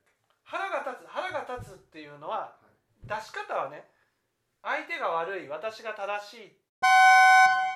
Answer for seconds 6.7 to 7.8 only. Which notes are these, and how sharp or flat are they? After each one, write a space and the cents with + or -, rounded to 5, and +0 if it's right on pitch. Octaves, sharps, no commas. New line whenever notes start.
F#5 +30 C6 +0